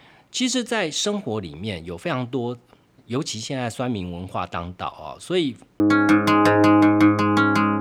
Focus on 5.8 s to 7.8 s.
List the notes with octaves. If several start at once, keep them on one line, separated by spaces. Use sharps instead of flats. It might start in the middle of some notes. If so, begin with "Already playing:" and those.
Already playing: G#2
C#4
G#2
G#3
G#2
G#3
G#2
G#2
G#3
C#4
G#3